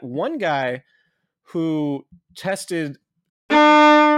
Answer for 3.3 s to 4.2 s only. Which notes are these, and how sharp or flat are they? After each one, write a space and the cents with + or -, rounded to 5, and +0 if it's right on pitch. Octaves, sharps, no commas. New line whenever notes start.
D4 +40